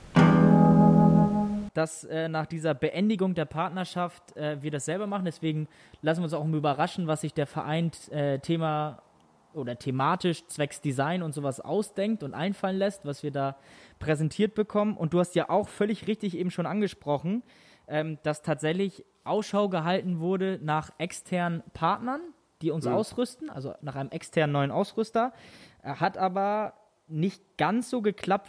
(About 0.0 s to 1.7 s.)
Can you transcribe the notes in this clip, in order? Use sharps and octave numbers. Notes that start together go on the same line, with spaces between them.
E2 G2
G#3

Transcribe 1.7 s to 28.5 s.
dass äh, nach dieser Beendigung der Partnerschaft äh, wir das selber machen. Deswegen lassen wir uns auch mal überraschen, was sich der Verein äh, Thema oder thematisch zwecks Design und sowas ausdenkt und einfallen lässt, was wir da präsentiert bekommen. Und du hast ja auch völlig richtig eben schon angesprochen, ähm, dass tatsächlich Ausschau gehalten wurde nach externen Partnern, die uns ausrüsten, also nach einem externen neuen Ausrüster. Er hat aber nicht ganz so geklappt,